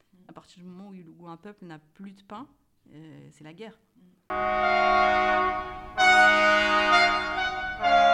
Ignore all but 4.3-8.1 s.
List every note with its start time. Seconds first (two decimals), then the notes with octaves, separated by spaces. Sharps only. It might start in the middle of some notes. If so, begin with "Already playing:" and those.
Already playing: G#3 D#4 F#4
4.62 F5
5.98 G#3 D#4 F#4 F#5
6.89 F5
7.35 F#5
7.80 G#3 C#4 F5